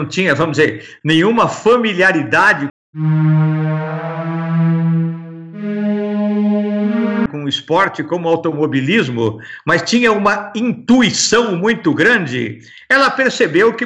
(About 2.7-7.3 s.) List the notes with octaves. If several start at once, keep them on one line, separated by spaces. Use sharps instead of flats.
D#3
E3
G#3
G#3
A#3